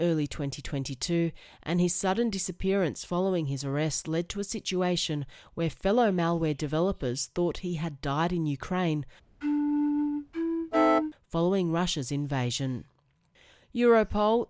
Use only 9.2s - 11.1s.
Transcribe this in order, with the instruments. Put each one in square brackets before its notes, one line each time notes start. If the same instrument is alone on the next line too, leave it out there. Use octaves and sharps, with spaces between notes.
[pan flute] D4
E4
[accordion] C4 A4 E5 [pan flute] D#4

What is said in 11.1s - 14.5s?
following Russia's invasion. Europol,